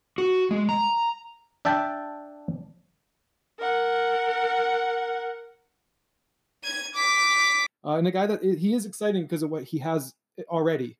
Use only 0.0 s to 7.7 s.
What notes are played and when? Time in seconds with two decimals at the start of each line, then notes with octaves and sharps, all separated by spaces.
0.18 F#4
0.51 G#3
0.69 A#5
1.65 D4 E5 G5 A5
3.59 A#4 F#5
6.64 G#6 D#7
6.94 D6 B6